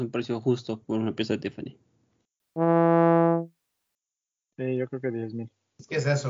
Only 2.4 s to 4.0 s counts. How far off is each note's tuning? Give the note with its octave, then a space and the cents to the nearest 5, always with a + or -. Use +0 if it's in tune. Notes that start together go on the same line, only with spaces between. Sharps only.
E3 +25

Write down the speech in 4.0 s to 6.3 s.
Sí, yo creo que 10 mil. ¿Qué es eso?